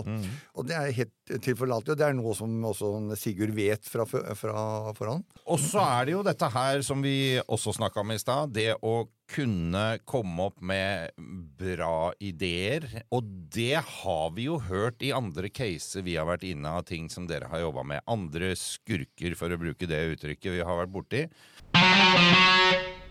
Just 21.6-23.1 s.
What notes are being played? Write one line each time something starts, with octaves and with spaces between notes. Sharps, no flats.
F3
F#3
G3
F#3
F3
F#3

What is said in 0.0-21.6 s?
Mm. Og det er helt tilforlatelig, og det er noe som også Sigurd vet fra, fra forhånd. Og så er det jo dette her som vi også snakka om i stad, det å kunne komme opp med bra ideer. Og det har vi jo hørt i andre caser vi har vært inne av ting som dere har jobba med. Andre skurker, for å bruke det uttrykket vi har vært borti.